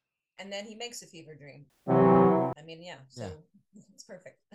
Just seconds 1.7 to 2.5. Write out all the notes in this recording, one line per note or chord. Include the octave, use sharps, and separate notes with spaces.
C3 E3 F#3